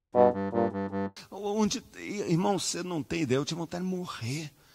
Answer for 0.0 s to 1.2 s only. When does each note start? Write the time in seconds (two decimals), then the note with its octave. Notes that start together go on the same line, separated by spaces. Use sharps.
0.15 G2 B2
0.33 G2
0.52 G2 A#2
0.72 G2
0.91 G2